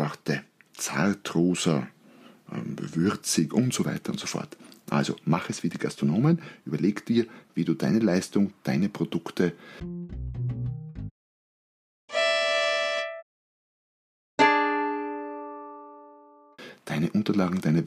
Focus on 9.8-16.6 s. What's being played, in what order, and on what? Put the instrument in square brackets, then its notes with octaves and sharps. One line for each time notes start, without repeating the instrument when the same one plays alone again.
[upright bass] F3
D#1 B1
F2 B2
B1 A#3
D#3
G#1 D#3
[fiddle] D5 E5
[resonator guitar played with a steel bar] D4 G#4 D5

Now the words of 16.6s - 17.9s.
deine Unterlagen, deine